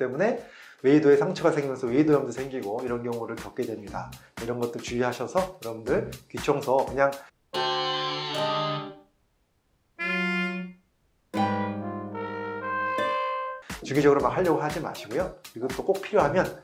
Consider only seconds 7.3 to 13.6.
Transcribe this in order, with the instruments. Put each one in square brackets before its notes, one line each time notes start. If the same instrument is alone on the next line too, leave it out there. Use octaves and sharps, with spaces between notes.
[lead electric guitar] D3 [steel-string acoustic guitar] A3 F#4 G5 [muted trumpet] C5
[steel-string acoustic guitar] G3 G#3 D4 [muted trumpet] D#5
[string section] F#3 [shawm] F4
[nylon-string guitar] G#2 G3 G5 [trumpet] B4
[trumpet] F4
A#4
C5
[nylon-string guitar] D5